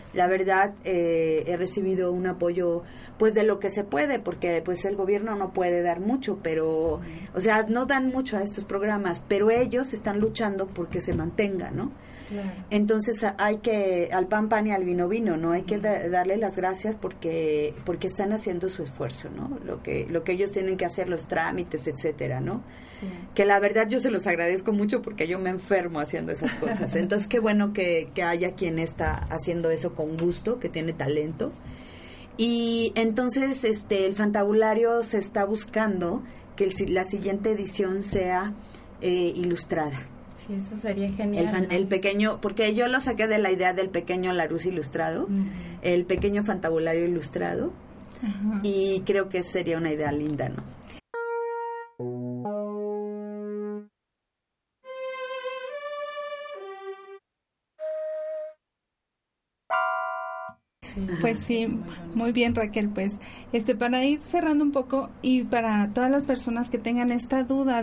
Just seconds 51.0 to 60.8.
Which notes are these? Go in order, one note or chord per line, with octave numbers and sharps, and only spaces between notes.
A#4
B2
G#3
C5
D5
G4
D#5
E5 F#5 B5 C6 D6 F6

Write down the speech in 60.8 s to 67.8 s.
Pues sí, muy bien Raquel, pues este para ir cerrando un poco y para todas las personas que tengan esta duda